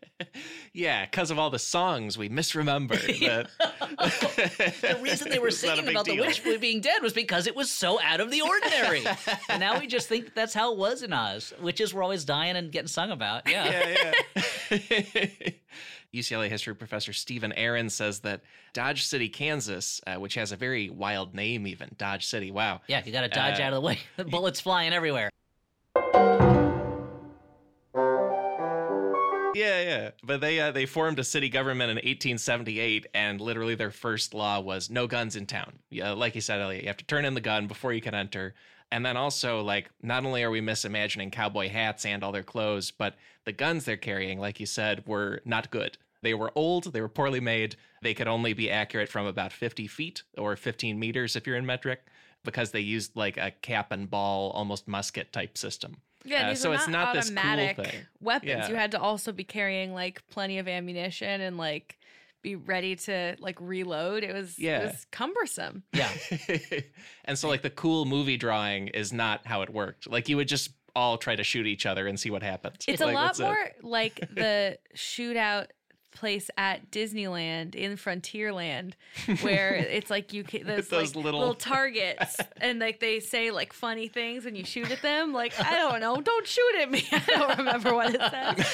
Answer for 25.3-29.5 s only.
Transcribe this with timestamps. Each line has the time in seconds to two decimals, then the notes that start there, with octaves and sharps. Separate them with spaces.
25.96 C5
26.14 G3 A#4 C5 F#5
26.40 C2 F2 B2 B3
26.54 D4
27.95 C3
28.16 G3
28.31 G5
28.58 E3
28.89 G2
29.13 C#6
29.31 G4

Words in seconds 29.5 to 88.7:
Yeah, yeah. But they uh, they formed a city government in 1878, and literally their first law was no guns in town. Yeah, like you said, Elliott, you have to turn in the gun before you can enter. And then also, like, not only are we misimagining cowboy hats and all their clothes, but the guns they're carrying, like you said, were not good. They were old, they were poorly made. They could only be accurate from about 50 feet or 15 meters if you're in metric, because they used like a cap and ball, almost musket type system. Yeah, Uh, these so are it's not, not this cool automatic thing. weapons. Yeah. You had to also be carrying like plenty of ammunition and like be ready to like reload. It was Yeah. it was cumbersome. Yeah. and so like the cool movie drawing is not how it worked. Like you would just all try to shoot each other and see what happens. It's Like, a lot it. more like the shootout place at Disneyland in Frontierland, where it's like you can those, Those like, little- little... targets, and like they say like funny things, and you shoot at them. Like I don't know, don't shoot at me. I don't remember what it says,